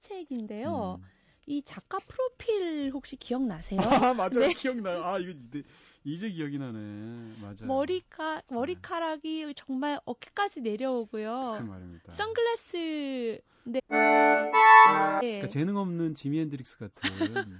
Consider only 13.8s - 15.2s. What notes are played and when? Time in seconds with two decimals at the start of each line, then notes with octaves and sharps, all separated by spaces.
13.92 A3 D4 F#5
14.53 A4 A5 B5 C#6
14.86 D#3 G3